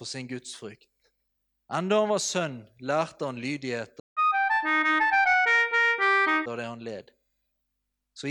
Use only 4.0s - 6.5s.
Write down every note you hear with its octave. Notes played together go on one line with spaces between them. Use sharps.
D#6
G5
A5
D#4
D#4
A5
G5
F#5
A#4
A#4
G4
D#4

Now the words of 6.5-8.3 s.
av det han led. Så